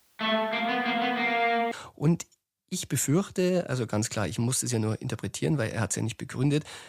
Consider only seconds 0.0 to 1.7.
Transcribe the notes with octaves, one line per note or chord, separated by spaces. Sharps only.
A3
A#3
B3
A#3
B3
A#3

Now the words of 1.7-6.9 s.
und ich befürchte, also ganz klar, ich musste es ja nur interpretieren, weil er hat es ja nicht begründet,